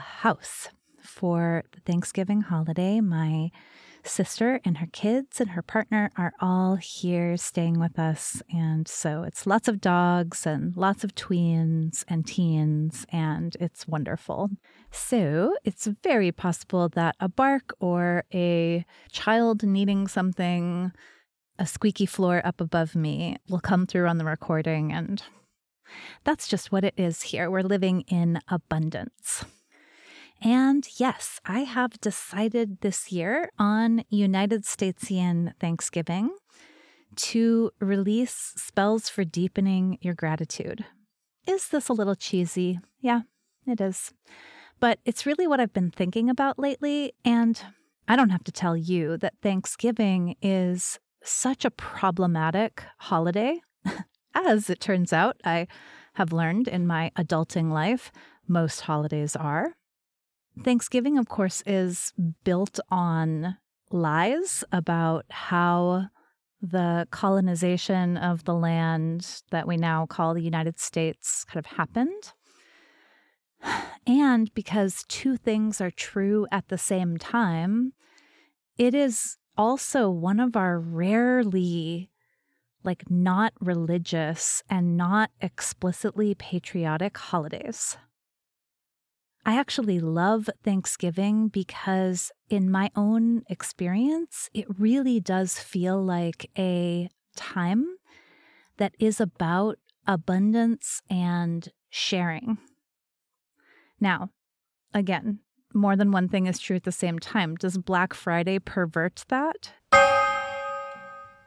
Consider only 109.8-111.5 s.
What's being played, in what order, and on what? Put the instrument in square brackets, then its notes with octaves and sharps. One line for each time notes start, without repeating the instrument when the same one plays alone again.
[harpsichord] C#5 G5 G#5 [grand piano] D#6 G6 C7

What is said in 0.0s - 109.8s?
house for the Thanksgiving holiday. My sister and her kids and her partner are all here staying with us. And so it's lots of dogs and lots of tweens and teens, and it's wonderful. So it's very possible that a bark or a child needing something a squeaky floor up above me will come through on the recording. And that's just what it is here. We're living in abundance. And yes, I have decided this year on United Statesian Thanksgiving to release spells for deepening your gratitude. Is this a little cheesy? Yeah, it is. But it's really what I've been thinking about lately. And I don't have to tell you that Thanksgiving is such a problematic holiday. As it turns out, I have learned in my adulting life, most holidays are. Thanksgiving, of course, is built on lies about how the colonization of the land that we now call the United States kind of happened. And because two things are true at the same time, it is also one of our rarely like not religious and not explicitly patriotic holidays. I actually love Thanksgiving because, in my own experience, it really does feel like a time that is about abundance and sharing. Now, again, more than one thing is true at the same time. Does Black Friday pervert that?